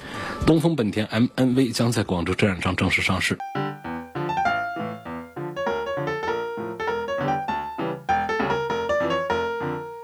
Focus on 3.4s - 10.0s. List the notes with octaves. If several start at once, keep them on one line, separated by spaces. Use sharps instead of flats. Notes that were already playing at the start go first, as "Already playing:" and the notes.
Already playing: G5
D3 G3
E2
D3 F3
A5
G5
A1 F5
A2 E3
E2
D3 F3
C#5
D2 A#4
C#5
D3 F3
A4
A4
A#1 A#4
A2 F3
A4
E1 A#4
C#5
E2 D3 G3
G5
D2 A5
C#3 E3 G3
E1 G5
A4
D2 C#3 G3
A#4
F1 A#4
D5
F2 E3
C#5
F1 A#4
F2 D3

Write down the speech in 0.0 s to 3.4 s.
东风本田 MNV 将在广州车展上正式上市。